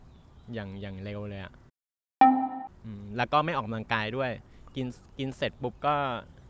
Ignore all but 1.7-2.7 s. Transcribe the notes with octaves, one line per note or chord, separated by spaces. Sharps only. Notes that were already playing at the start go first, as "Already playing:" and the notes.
C4